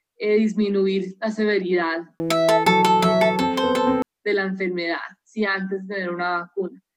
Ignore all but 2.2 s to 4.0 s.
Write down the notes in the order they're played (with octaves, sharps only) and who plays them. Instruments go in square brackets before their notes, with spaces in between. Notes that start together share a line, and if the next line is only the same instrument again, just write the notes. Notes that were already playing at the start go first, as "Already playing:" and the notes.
Already playing: [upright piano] E3
[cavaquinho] E5
A4
[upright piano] F#3 [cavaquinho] A4
[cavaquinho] A4
[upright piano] F#3 [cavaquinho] E5
[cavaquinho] A4
[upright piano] C4 [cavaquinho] A4
[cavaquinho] C5
[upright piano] B3
[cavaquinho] A4
[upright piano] C4